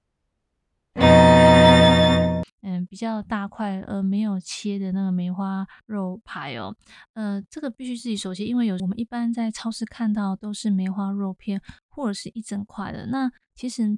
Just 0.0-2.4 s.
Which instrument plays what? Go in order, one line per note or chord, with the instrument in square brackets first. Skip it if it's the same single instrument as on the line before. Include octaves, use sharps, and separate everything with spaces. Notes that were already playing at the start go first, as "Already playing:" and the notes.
[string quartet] F2 B2 D#4 A6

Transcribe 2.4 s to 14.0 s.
嗯，比较大块而没有切的那个梅花肉排哦。呃，这个必须自己首先，因为有我们一般在超市看到都是梅花肉片。或者是一整块的，那其实